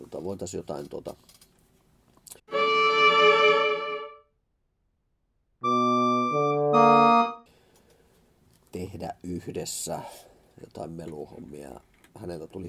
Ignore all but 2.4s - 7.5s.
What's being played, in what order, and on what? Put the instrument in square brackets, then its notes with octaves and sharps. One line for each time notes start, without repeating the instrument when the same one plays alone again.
[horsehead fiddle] A4 D5
[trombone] B2 [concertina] D6
[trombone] D3
[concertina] A#3 D#6